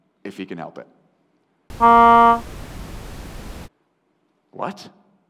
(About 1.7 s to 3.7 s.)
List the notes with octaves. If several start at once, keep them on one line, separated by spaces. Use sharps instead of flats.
A#3